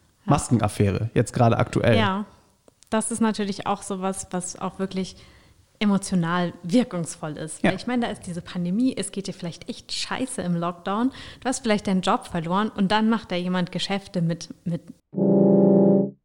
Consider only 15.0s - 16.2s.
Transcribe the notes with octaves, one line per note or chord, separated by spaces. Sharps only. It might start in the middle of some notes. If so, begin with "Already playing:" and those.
C#3 E3 F3 G3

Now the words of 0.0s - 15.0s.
Ja. Maskenaffäre, jetzt gerade aktuell. Ja, das ist natürlich auch sowas, was auch wirklich emotional wirkungsvoll ist. Ja. ich meine, da ist diese Pandemie, es geht dir vielleicht echt scheiße im Lockdown, du hast vielleicht deinen Job verloren und dann macht da jemand Geschäfte mit, mit